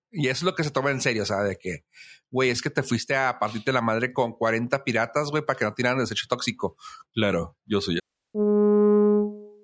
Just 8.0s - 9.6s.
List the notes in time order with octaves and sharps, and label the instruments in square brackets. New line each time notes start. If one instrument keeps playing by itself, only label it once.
[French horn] G#3